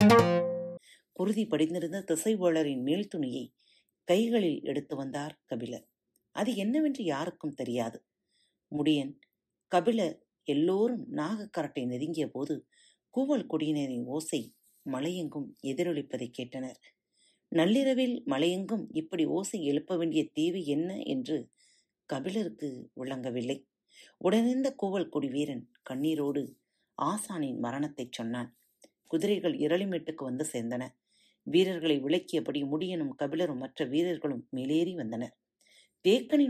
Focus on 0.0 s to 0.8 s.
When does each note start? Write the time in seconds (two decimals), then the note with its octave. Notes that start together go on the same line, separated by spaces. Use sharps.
0.01 G#3
0.10 A#3
0.19 F3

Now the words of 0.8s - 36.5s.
குருதி படிந்திருந்த திசைவேளரின் மேல்துணியை கைகளில் எடுத்து வந்தார் கபிலர். அது என்னவென்று யாருக்கும் தெரியாது. முடியன் கபிலர் எல்லோரும் நாகக்கரட்டை நெருங்கிய போது கூவல் குடியினரின் ஓசை மலையெங்கும் எதிரொலிப்பதை கேட்டனர். நள்ளிரவில் மலையெங்கும் இப்படி ஓசை எழுப்ப வேண்டிய தேவை என்ன என்று கபிலருக்கு விளங்கவில்லை. உடனிருந்த கூவல் கொடி வீரன் கண்ணீரோடு ஆசானின் மரணத்தைச் சொன்னான். குதிரைகள் இரளிமேட்டுக்கு வந்து சேர்ந்தன. வீரர்களை விளக்கியபடி முடியனும் கபிலரும் மற்ற வீரர்களும் மேலேறி வந்தனர். தேக்கனின்